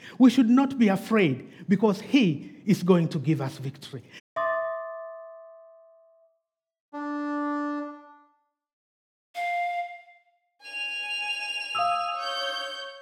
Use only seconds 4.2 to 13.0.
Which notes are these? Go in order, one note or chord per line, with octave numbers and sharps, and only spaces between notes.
E5 C6 D6 D#6 A6
D4
F5
G#5 F7
F5 D#6 E6
C#5 G6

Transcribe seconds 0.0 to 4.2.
We should not be afraid because He is going to give us victory.